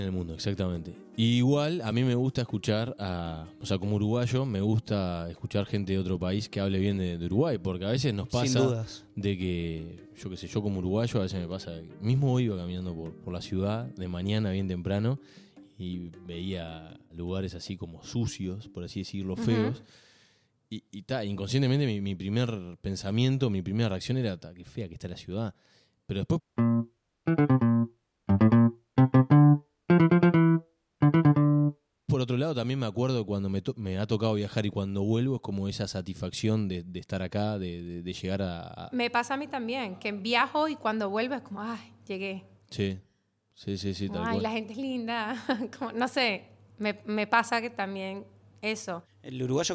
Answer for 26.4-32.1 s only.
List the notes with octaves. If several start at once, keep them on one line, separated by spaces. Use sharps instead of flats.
A#2
E3
D3
C3
A#2
G2
A2
A#2
C3
C3
D3
F3
E3
F3
F3
E3
D3
E3
D3
D3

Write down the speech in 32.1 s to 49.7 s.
por otro lado, también me acuerdo cuando me, to- me ha tocado viajar y cuando vuelvo, es como esa satisfacción de, de estar acá, de, de- de llegar a... a- Me pasa a mí también, que viajo y cuando vuelvo es como, ay, llegué. Sí, sí, sí, sí, tal ay, cual. la gente es linda. Como, no sé, me, me pasa que también eso. El uruguayo